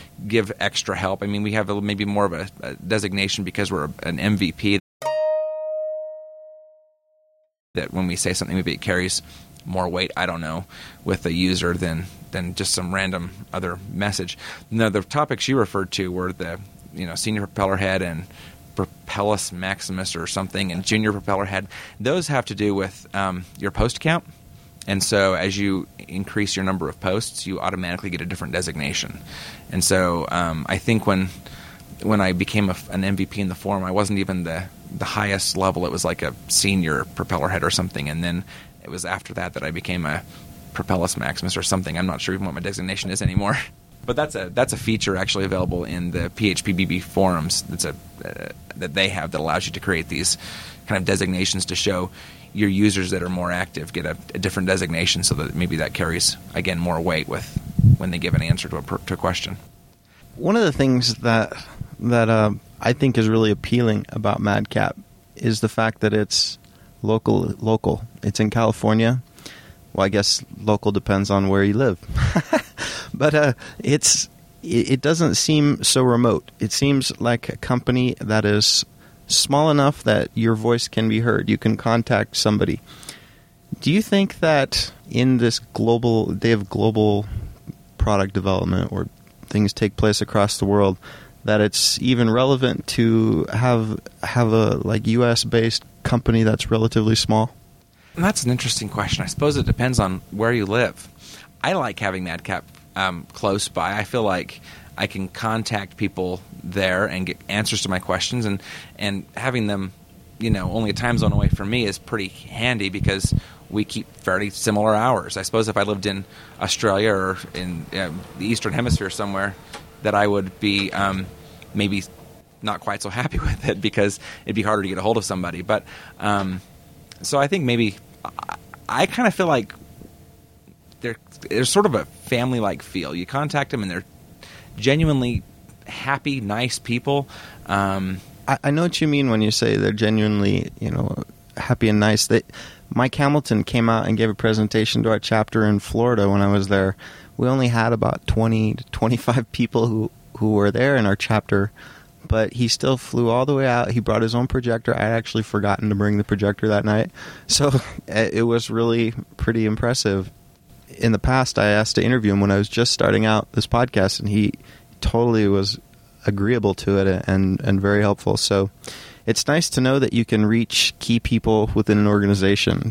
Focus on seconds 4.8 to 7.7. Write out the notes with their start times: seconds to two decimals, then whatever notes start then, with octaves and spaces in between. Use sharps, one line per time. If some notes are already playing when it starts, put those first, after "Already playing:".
5.02 D#5 A#5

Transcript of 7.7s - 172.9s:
that when we say something, maybe it carries more weight. I don't know with the user than than just some random other message. Now, the topics you referred to were the you know senior propeller head and Propellus Maximus or something, and junior propeller head. Those have to do with um, your post count and so as you increase your number of posts, you automatically get a different designation. And so um, I think when when I became a, an MVP in the forum, I wasn't even the the highest level. It was like a senior propeller head or something. And then it was after that that I became a Propellus Maximus or something. I'm not sure even what my designation is anymore. But that's a that's a feature actually available in the PHPBB forums. That's a uh, that they have that allows you to create these kind of designations to show your users that are more active get a, a, different designation so that maybe that carries again more weight with when they give an answer to a, to a question. One of the things that that uh, I think is really appealing about Madcap is the fact that it's local. Local. It's in California. Well, I guess local depends on where you live, but uh, it's it doesn't seem so remote. It seems like a company that is small enough that your voice can be heard. You can contact somebody. Do you think that in this global day of global product development where things take place across the world that it's even relevant to have have a like US based company that's relatively small? That's an interesting question. I suppose it depends on where you live. I like having Madcap um, close by. I feel like I can contact people there and get answers to my questions, and and having them, you know, only a time zone away from me is pretty handy because we keep fairly similar hours. I suppose if I lived in Australia or in uh, the Eastern Hemisphere somewhere, that I would be um, maybe not quite so happy with it because it'd be harder to get a hold of somebody. But um, so I think maybe I, I kind of feel like there's sort of a family like feel. You contact them and they're genuinely happy, nice people. Um, I, I, know what you mean when you say they're genuinely, you know, happy and nice. That Mike Hamilton came out and gave a presentation to our chapter in Florida when I was there. We only had about twenty to twenty-five people who who were there in our chapter but he still flew all the way out. He brought his own projector. I had actually forgotten to bring the projector that night, so it was really pretty impressive in the past, I asked to interview him when I was just starting out this podcast, and he totally was agreeable to it and and very helpful. So it's nice to know that you can reach key people within an organization.